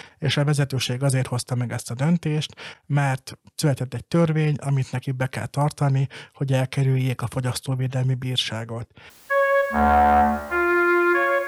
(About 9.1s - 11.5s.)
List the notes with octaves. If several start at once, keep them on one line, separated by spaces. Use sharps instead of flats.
C#5
D2
F4
C#5